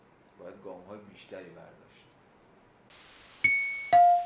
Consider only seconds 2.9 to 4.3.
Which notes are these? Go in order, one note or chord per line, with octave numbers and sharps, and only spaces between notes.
C#7
F5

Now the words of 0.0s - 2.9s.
باید گام های بیشتری برداشت.